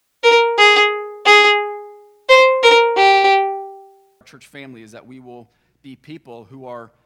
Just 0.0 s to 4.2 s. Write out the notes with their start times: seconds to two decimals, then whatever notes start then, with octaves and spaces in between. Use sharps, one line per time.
0.24 A#4
0.58 G#4
1.26 G#4
2.29 C5
2.63 A#4
2.97 G4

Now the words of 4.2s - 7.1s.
church family is that we will be people who are